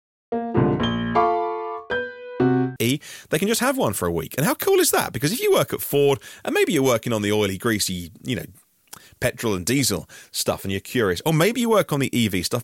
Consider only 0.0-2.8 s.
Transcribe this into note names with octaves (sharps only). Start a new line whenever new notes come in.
A#3
C2 G#2 D3 F3
A#1 G7
F4 A4 F5 B5 C#6 D6
B4 G6
C3 F#4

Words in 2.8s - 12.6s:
E, they can just have one for a week. And how cool is that? Because if you work at Ford and maybe you're working on the oily, greasy, you know, petrol and diesel stuff and you're curious, or maybe you work on the EV stuff